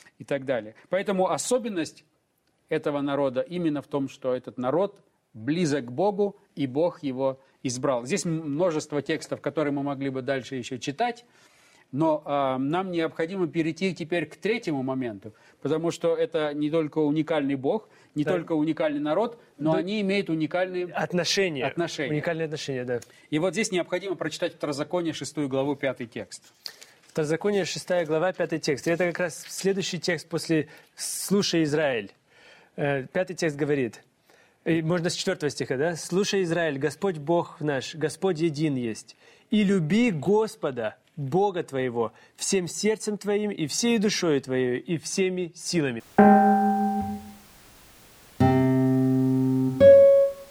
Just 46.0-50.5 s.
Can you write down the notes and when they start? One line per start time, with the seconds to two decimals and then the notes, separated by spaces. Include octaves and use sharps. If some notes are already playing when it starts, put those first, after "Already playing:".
46.18 G#3 G5
48.40 C3
49.80 C#5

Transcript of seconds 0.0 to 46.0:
и так далее. Поэтому особенность этого народа именно в том, что этот народ близок к Богу, и Бог его избрал. Здесь множество текстов, которые мы могли бы дальше еще читать, но э, нам необходимо перейти теперь к третьему моменту, потому что это не только уникальный Бог, не да. только уникальный народ, но да. они имеют уникальные отношения. отношения. Уникальные отношения, да. И вот здесь необходимо прочитать Второзаконие, шестую главу, пятый текст. Второзаконие, шестая глава, пятый текст. И это как раз следующий текст после «Слушай, Израиль». Э, пятый текст говорит– и можно с четвертого стиха, да? «Слушай, Израиль, Господь Бог наш, Господь един есть, и люби Господа, Бога твоего, всем сердцем твоим, и всей душой твоей, и всеми силами